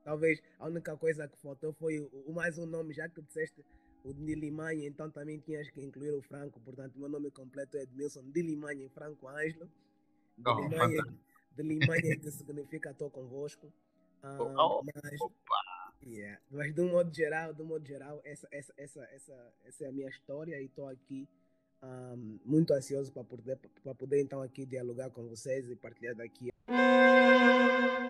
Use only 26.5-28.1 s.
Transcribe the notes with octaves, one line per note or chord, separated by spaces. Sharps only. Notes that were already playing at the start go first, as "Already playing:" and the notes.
B3 C5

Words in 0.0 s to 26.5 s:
talvez a única coisa que faltou foi o, o mais um nome, já que disseste o de Limanha, então também tinhas que incluir o Franco, portanto, meu nome completo é Edmilson de Limanha, Franco Ângelo. De, oh, Limanha, de Limanha, que significa estou convosco. Um, oh, mas, yeah, mas de um modo geral, de um modo geral, essa, essa, essa, essa, essa é a minha história e estou aqui um, muito ansioso para poder, para poder então aqui dialogar com vocês e partilhar daqui